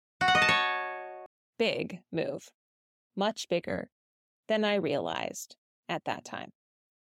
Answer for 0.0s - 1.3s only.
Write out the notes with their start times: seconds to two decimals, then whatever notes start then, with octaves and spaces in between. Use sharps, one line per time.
0.21 F#4
0.28 F#5
0.35 D#5
0.42 A5
0.49 C#5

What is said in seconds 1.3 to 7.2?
big move. Much bigger than I realized at that time.